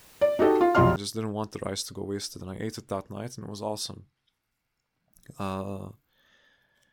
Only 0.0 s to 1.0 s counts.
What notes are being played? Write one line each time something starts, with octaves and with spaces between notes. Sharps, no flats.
D5
D#4 F#4 G4 A4 D#5
F4
F1 B1 F4 D#5 C6 F6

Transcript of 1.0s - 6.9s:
just didn't want the rice to go wasted, and I ate it that night, and it was awesome. Uh,